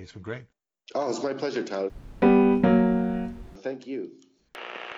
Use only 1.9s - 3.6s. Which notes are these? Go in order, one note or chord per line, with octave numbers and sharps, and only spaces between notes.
G3 B3
F#3 A#3